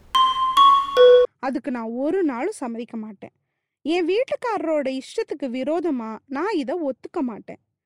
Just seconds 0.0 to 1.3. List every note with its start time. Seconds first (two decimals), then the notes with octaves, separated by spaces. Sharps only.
0.15 C6
0.57 C#6
0.97 B4